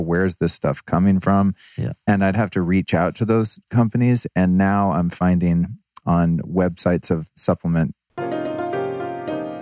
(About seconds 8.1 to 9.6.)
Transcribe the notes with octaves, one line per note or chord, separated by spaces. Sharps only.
C3 F3 A#3 C#4 F4
D#4
D#4
F4
C3 F3 A#3 C#4 G4
F4
C3 F3 A#3 C#4 D#4